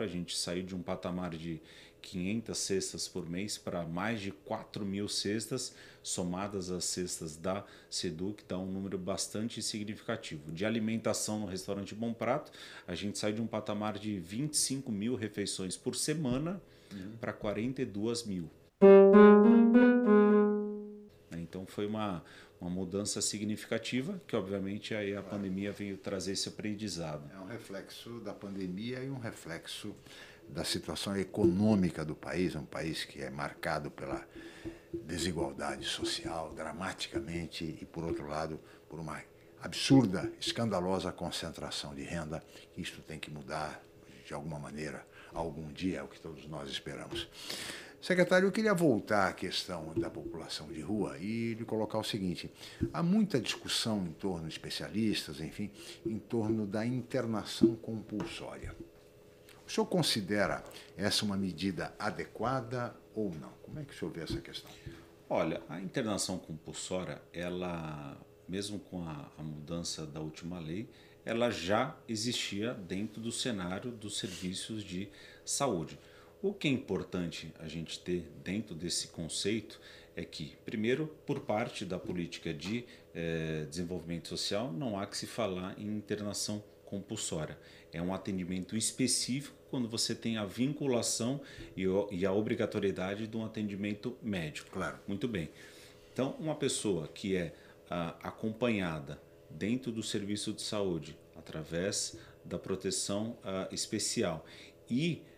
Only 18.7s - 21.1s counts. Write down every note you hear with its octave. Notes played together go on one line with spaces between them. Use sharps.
G3
G#3
A#3
B3
G#3